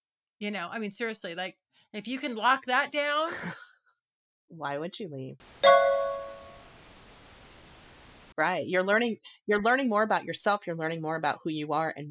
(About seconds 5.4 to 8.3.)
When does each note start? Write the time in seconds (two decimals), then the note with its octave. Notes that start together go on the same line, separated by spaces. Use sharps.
5.64 C#5 E5 F5 C#6 F#6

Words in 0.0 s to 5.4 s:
you know i mean seriously like if you can lock that down why would you leave?